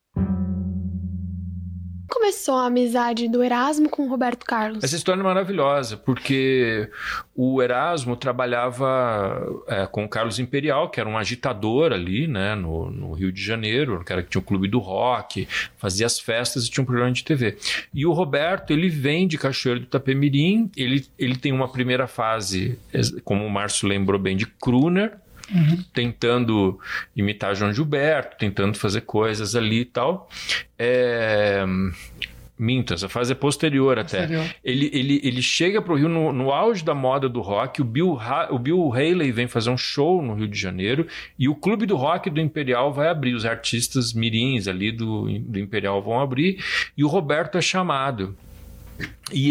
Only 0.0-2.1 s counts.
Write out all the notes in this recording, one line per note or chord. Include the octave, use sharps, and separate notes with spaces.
F2 F#3 G3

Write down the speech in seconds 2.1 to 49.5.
começou a amizade do Erasmo com o Roberto Carlos? Essa história é maravilhosa, porque o Erasmo trabalhava é, com o Carlos Imperial, que era um agitador ali, né, no, no Rio de Janeiro, um cara que tinha um clube do rock, fazia as festas e tinha um programa de TV. E o Roberto, ele vem de Cachoeiro do Itapemirim, ele, ele tem uma primeira fase, como o Márcio lembrou bem, de crooner, Uhum. tentando imitar João Gilberto, tentando fazer coisas ali e tal. É... Minto, essa fase é posterior até. Posterior. Ele, ele, ele chega pro Rio no, no auge da moda do rock. O Bill, ha o Bill Haley vem fazer um show no Rio de Janeiro e o Clube do Rock do Imperial vai abrir. Os artistas mirins ali do, do Imperial vão abrir e o Roberto é chamado e